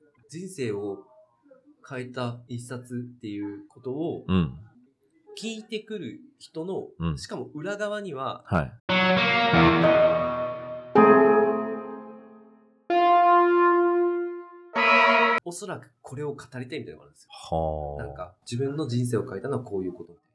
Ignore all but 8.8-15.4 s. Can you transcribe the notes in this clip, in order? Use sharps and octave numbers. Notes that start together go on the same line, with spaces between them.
F#3
A#3
E2
B2 D#5
A3 C4 G#4
F4
A#3 A#4 C#5 E5 B5 D#6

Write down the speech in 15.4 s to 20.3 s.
おそらくこれを語りたいみたいなのがあるんですよ。はあ。なんか、自分の人生を変えたのはこういうこと